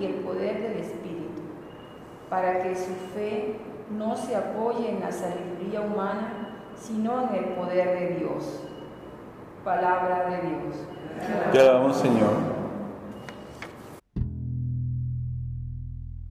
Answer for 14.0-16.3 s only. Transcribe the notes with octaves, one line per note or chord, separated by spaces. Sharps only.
E1 B2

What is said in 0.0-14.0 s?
el poder del Espíritu, para que su fe no se apoye en la sabiduría humana, sino en el poder de Dios. Palabra de Dios. Te alabamos, Señor.